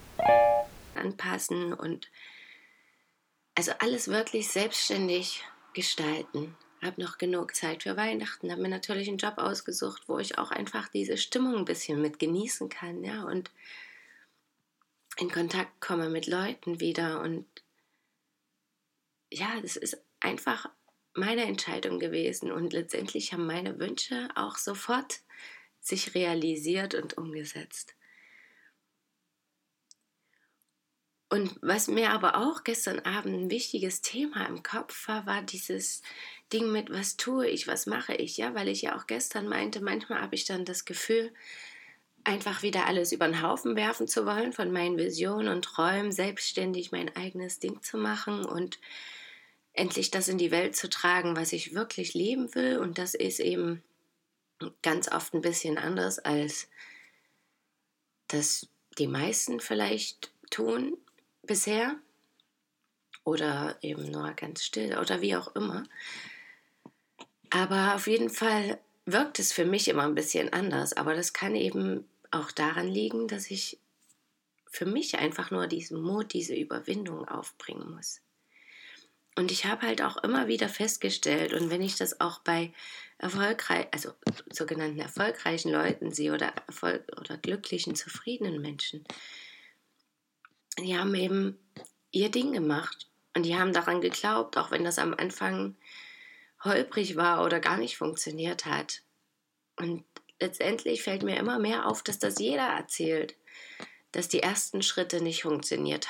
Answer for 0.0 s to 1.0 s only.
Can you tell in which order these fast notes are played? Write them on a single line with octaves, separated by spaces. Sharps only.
E5 F5 G#5 D5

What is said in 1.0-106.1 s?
anpassen und also alles wirklich selbstständig gestalten. Habe noch genug Zeit für Weihnachten, habe mir natürlich einen Job ausgesucht, wo ich auch einfach diese Stimmung ein bisschen mit genießen kann, ja und in Kontakt komme mit Leuten wieder und ja, das ist einfach meine Entscheidung gewesen und letztendlich haben meine Wünsche auch sofort sich realisiert und umgesetzt. Und was mir aber auch gestern Abend ein wichtiges Thema im Kopf war, war dieses Ding mit, was tue ich, was mache ich, ja, weil ich ja auch gestern meinte, manchmal habe ich dann das Gefühl, einfach wieder alles über den Haufen werfen zu wollen, von meinen Visionen und Träumen, selbstständig mein eigenes Ding zu machen und endlich das in die Welt zu tragen, was ich wirklich leben will. Und das ist eben ganz oft ein bisschen anders, als das die meisten vielleicht tun bisher. Oder eben nur ganz still oder wie auch immer. Aber auf jeden Fall wirkt es für mich immer ein bisschen anders. Aber das kann eben auch daran liegen, dass ich für mich einfach nur diesen Mut, diese Überwindung aufbringen muss. Und ich habe halt auch immer wieder festgestellt, und wenn ich das auch bei erfolgreich, also sogenannten erfolgreichen Leuten sehe oder Erfolg oder glücklichen, zufriedenen Menschen, die haben eben ihr Ding gemacht und die haben daran geglaubt, auch wenn das am Anfang holprig war oder gar nicht funktioniert hat. Und letztendlich fällt mir immer mehr auf, dass das jeder erzählt, dass die ersten Schritte nicht funktioniert